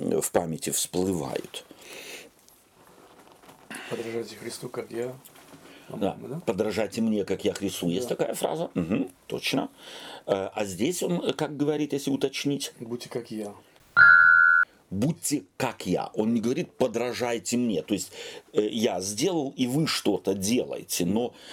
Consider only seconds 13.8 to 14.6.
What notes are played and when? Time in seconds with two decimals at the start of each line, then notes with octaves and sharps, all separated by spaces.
13.97 F6 F#6 G#6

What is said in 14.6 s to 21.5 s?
будьте как я. Он не говорит подражайте мне. То есть э, я сделал, и вы что-то делаете, но